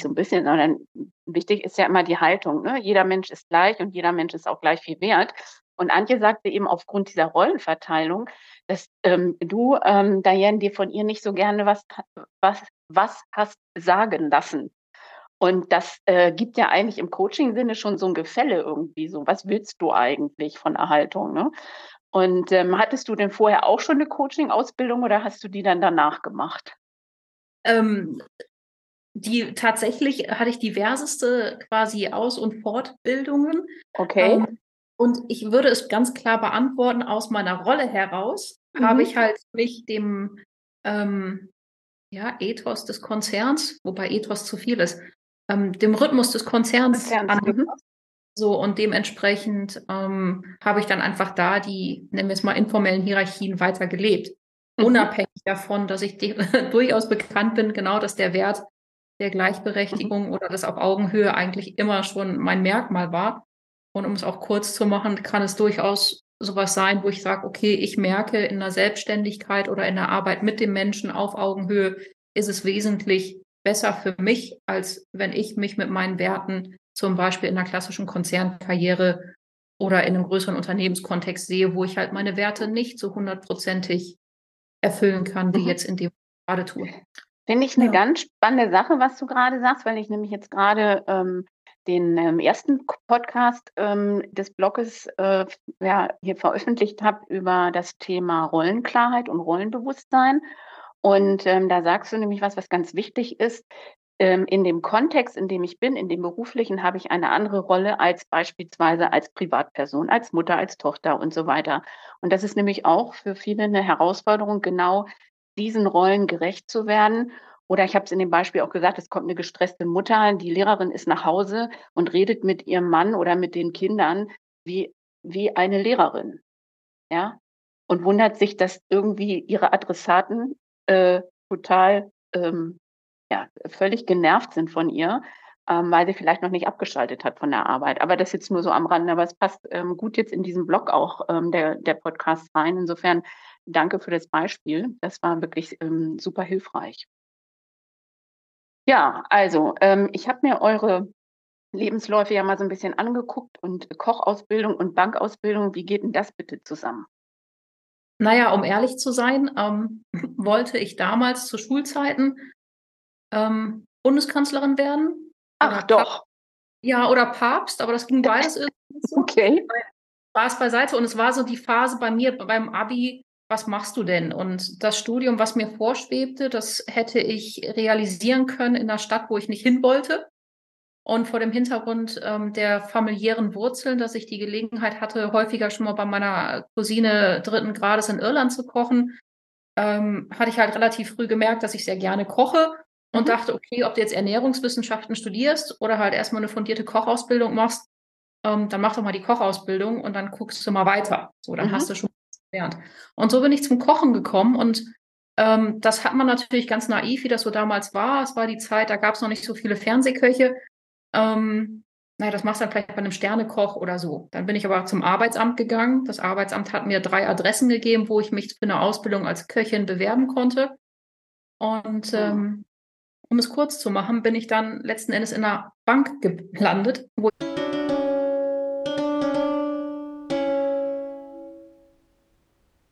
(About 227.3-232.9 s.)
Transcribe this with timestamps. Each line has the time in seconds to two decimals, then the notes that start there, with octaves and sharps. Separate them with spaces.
227.41 C#4 E4
227.57 D4 F#4
227.73 D4
227.89 C#4
228.86 D4
228.98 D4
229.21 C#4
229.34 D4
230.30 C#4 E4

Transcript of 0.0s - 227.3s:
so ein bisschen, sondern wichtig ist ja immer die Haltung. Ne? Jeder Mensch ist gleich und jeder Mensch ist auch gleich viel wert. Und Antje sagte eben aufgrund dieser Rollenverteilung, dass ähm, du, ähm, Diane, dir von ihr nicht so gerne was, was, was hast sagen lassen. Und das äh, gibt ja eigentlich im Coaching-Sinne schon so ein Gefälle irgendwie so. Was willst du eigentlich von Erhaltung? Ne? Und ähm, hattest du denn vorher auch schon eine Coaching-Ausbildung oder hast du die dann danach gemacht? Ähm, die tatsächlich hatte ich diverseste quasi Aus- und Fortbildungen. Okay. Ähm, und ich würde es ganz klar beantworten, aus meiner Rolle heraus mhm. habe ich halt mich dem ähm, ja, Ethos des Konzerns, wobei Ethos zu viel ist, ähm, dem Rhythmus des Konzerns, Konzerns mhm. angepasst. So, und dementsprechend ähm, habe ich dann einfach da die, nennen wir es mal, informellen Hierarchien weiter gelebt. Mhm. Unabhängig davon, dass ich durchaus bekannt bin, genau, dass der Wert der Gleichberechtigung mhm. oder das auf Augenhöhe eigentlich immer schon mein Merkmal war. Und um es auch kurz zu machen, kann es durchaus sowas sein, wo ich sage, okay, ich merke in der Selbstständigkeit oder in der Arbeit mit dem Menschen auf Augenhöhe, ist es wesentlich besser für mich, als wenn ich mich mit meinen Werten zum Beispiel in einer klassischen Konzernkarriere oder in einem größeren Unternehmenskontext sehe, wo ich halt meine Werte nicht so hundertprozentig erfüllen kann, wie mhm. jetzt in dem gerade tue. Finde ich eine ja. ganz spannende Sache, was du gerade sagst, weil ich nämlich jetzt gerade ähm, den ähm, ersten Podcast ähm, des Blogs äh, ja, hier veröffentlicht habe über das Thema Rollenklarheit und Rollenbewusstsein. Und ähm, da sagst du nämlich was, was ganz wichtig ist. Ähm, in dem Kontext, in dem ich bin, in dem beruflichen, habe ich eine andere Rolle als beispielsweise als Privatperson, als Mutter, als Tochter und so weiter. Und das ist nämlich auch für viele eine Herausforderung, genau diesen Rollen gerecht zu werden. Oder ich habe es in dem Beispiel auch gesagt, es kommt eine gestresste Mutter, die Lehrerin ist nach Hause und redet mit ihrem Mann oder mit den Kindern wie, wie eine Lehrerin. Ja, und wundert sich, dass irgendwie ihre Adressaten äh, total ähm, ja, völlig genervt sind von ihr, ähm, weil sie vielleicht noch nicht abgeschaltet hat von der Arbeit. Aber das jetzt nur so am Rande, aber es passt ähm, gut jetzt in diesen Blog auch ähm, der, der Podcast rein. Insofern danke für das Beispiel. Das war wirklich ähm, super hilfreich. Ja, also ähm, ich habe mir eure Lebensläufe ja mal so ein bisschen angeguckt und Kochausbildung und Bankausbildung, wie geht denn das bitte zusammen? Naja, um ehrlich zu sein, ähm, wollte ich damals zu Schulzeiten ähm, Bundeskanzlerin werden. Ach doch. Ja, oder Papst, aber das ging beides irgendwie so. Okay. Spaß beiseite. Und es war so die Phase bei mir beim Abi, was machst du denn? Und das Studium, was mir vorschwebte, das hätte ich realisieren können in einer Stadt, wo ich nicht hin wollte. Und vor dem Hintergrund ähm, der familiären Wurzeln, dass ich die Gelegenheit hatte, häufiger schon mal bei meiner Cousine dritten Grades in Irland zu kochen, ähm, hatte ich halt relativ früh gemerkt, dass ich sehr gerne koche und mhm. dachte, okay, ob du jetzt Ernährungswissenschaften studierst oder halt erstmal eine fundierte Kochausbildung machst, ähm, dann mach doch mal die Kochausbildung und dann guckst du mal weiter. So, dann mhm. hast du schon gelernt. Und so bin ich zum Kochen gekommen und ähm, das hat man natürlich ganz naiv, wie das so damals war. Es war die Zeit, da gab es noch nicht so viele Fernsehköche. Ähm, naja, das machst du dann vielleicht bei einem Sternekoch oder so. Dann bin ich aber zum Arbeitsamt gegangen. Das Arbeitsamt hat mir drei Adressen gegeben, wo ich mich für eine Ausbildung als Köchin bewerben konnte. Und oh. ähm, um es kurz zu machen, bin ich dann letzten Endes in einer Bank gelandet, wo